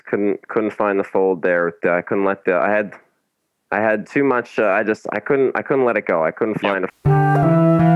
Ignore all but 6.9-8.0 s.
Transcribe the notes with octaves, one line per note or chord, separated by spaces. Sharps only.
D3 G4
F5
E3 E5
E3 F5